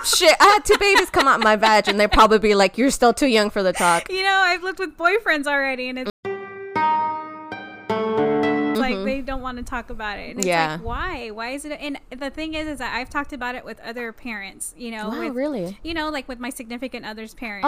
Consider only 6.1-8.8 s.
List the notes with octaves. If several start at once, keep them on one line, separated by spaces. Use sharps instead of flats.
G4
D#4
G5
A3
D3
E5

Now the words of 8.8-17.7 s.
like they don't want to talk about it. And it's Mm-hmm. Yeah. like, why? Why is it? And the thing is, is that I've talked about it with other parents. You know, wow with, really You know, like with my significant other's parents.